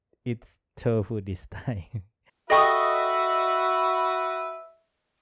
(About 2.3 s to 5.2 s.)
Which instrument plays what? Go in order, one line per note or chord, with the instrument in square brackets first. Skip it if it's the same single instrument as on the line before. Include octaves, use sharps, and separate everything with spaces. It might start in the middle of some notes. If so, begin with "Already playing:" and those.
[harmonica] F#4 B4 [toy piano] A4 G5 [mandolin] D#5 C#6 D#6 [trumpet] E5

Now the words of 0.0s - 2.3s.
It's tofu this time.